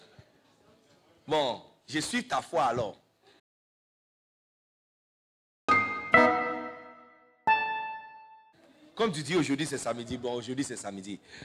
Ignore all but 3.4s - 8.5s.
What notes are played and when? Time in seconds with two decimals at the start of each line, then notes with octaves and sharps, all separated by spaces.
5.69 D#6 C7
6.14 B3 D#4 E5
7.47 A5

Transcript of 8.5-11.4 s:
Comme tu dis aujourd'hui c'est samedi, bon aujourd'hui c'est samedi.